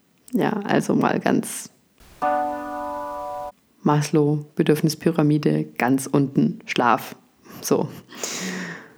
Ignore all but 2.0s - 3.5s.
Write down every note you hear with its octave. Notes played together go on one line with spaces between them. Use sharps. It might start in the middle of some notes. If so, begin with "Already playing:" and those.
B3 D4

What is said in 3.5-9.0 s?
Maslow, Bedürfnispyramide, ganz unten, Schlaf. So.